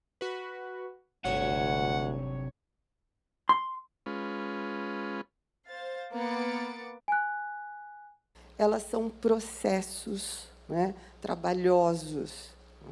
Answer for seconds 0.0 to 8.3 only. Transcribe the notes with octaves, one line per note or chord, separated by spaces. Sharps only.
F#4 B4
G1 D2 C3 F#3 C#5 F#5
C6
G#3 C#4 F4 B4
C5 F5 A6
A#3 B3 D6 A6 C#7
G#5 F#6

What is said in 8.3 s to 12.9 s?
elas são processos né? trabalhosos.